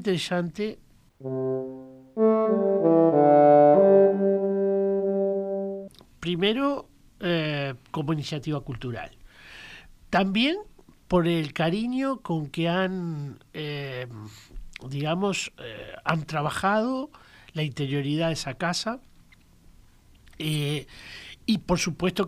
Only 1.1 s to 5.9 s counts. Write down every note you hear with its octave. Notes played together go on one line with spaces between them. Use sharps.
C3
A3
G3
E3
D3
G3
G3
G3
G3
G3